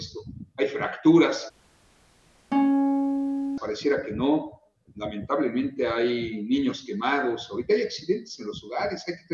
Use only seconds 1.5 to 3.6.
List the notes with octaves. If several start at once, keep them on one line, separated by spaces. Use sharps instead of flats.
C#4